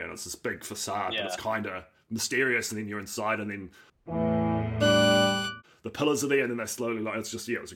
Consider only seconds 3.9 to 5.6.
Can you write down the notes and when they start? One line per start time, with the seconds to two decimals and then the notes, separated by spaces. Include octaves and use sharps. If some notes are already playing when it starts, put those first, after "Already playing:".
4.08 E2 A2 E3
4.81 G3 D4 D6 F#6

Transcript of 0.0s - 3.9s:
And it's this big facade, Yeah. but it's kind of mysterious. And then you're inside, and then